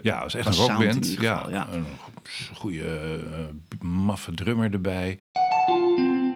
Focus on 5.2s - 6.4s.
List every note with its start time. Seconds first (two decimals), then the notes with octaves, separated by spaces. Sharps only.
5.36 F#5
5.52 A5
5.68 F4
5.98 C4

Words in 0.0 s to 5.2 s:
ja, het was echt een rockband. ieder Ja, geval, ja. een goede, eh, maffe drummer erbij.